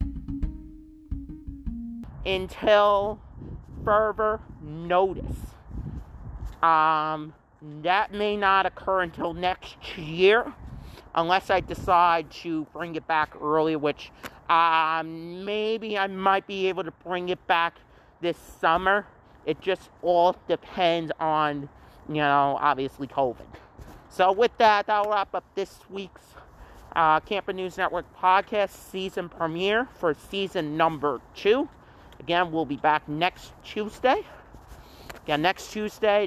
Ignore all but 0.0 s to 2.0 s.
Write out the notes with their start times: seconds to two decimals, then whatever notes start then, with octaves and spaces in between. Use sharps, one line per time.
0.01 C#4
0.16 C4
0.28 C#4
0.43 D#4
1.11 C#4
1.29 D#4
1.47 C#4
1.66 A#3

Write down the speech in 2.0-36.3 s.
until further notice. Um, that may not occur until next year, unless I decide to bring it back early, which uh, maybe I might be able to bring it back this summer. It just all depends on, you know, obviously COVID. So, with that, I'll wrap up this week's uh, Kamper News Network podcast season premiere for season number two. Again, we'll be back next Tuesday. Again, next Tuesday,